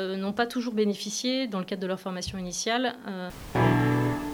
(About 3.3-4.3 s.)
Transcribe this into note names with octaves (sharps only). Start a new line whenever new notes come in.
B2 D3 E3 F#3 D4 G#4 A4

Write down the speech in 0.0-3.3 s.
n'ont pas toujours bénéficié, dans le cadre de leur formation initiale,